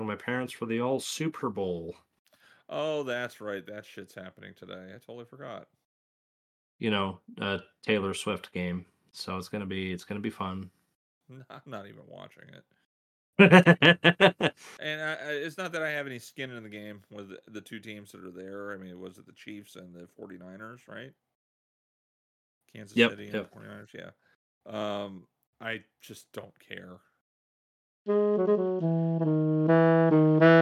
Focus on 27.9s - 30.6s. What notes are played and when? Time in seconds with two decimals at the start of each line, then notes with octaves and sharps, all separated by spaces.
28.08 G#3
28.38 F#3
28.47 G#3
28.57 F#3
28.81 E3
29.20 E3
29.25 D#3
29.68 E3
30.11 D#3
30.40 E3